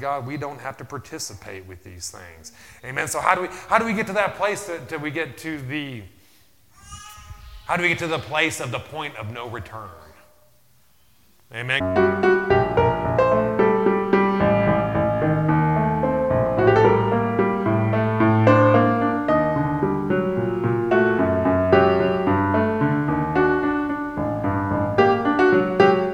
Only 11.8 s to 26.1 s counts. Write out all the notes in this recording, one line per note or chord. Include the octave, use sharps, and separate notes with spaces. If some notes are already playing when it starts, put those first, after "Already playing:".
Already playing: F#2
G3 F#4
G3 F#4
A#1 G4
A#1 A#4
A#1
C5
A3
G3 A4
G3
G3
A1
A1
A1
D#3
D#2
A3
C4
A#1
A2 F#4
G4
A4
G3 A#4
A#3
G3
A2
A3
A2
D4 C5
A#3
D4
D#2 D#5
D3
G3
F#3
A#2
A#2
A3 F#4
F#2
F#2
F#3 G4
F#3
G2
A3
D3
D#2
D4 F#4
D4
D4
A1
G2
A1
A#3 G4
D4
F#4
F#3
F#3 G4